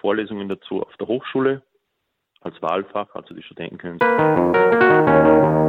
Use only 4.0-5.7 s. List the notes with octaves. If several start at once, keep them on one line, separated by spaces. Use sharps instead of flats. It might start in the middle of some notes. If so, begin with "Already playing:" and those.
A#3 B4
D#3
F2
F#3 A#4
A#3
F#4
D#3
D#2 C#4
D#3
D#2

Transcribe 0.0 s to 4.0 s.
Vorlesungen dazu auf der Hochschule als Wahlfach. Also die Studenten können